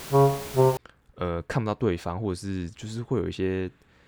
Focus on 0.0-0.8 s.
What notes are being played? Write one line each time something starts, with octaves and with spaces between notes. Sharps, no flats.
C#3
C3